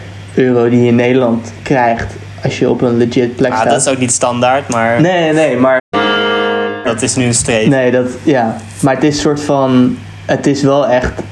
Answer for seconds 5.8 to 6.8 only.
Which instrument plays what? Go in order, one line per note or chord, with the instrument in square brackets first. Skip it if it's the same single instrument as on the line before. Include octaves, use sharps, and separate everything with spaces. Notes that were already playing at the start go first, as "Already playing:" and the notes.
[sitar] G#2 A#3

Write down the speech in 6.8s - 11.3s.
dat is nu een streep. Nee, dat, ja. Maar het is soort van... Het is wel echt